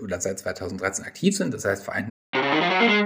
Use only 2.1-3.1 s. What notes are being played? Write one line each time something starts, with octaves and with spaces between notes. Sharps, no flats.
C3
C#3
D#3
F3
F#3
A#3
G#3